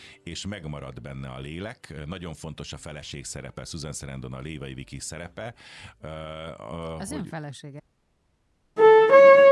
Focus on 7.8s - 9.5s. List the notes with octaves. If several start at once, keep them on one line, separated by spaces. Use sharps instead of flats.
A4
C#5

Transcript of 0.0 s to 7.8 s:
és megmarad benne a lélek. Nagyon fontos a feleség szerepe, Susan Sarandon a Lévai Viki szerepe. Az ön felesége.